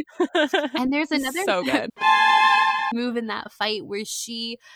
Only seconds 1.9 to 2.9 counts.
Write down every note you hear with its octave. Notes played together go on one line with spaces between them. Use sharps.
G#5 A5 C6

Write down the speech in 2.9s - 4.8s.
move in that fight where she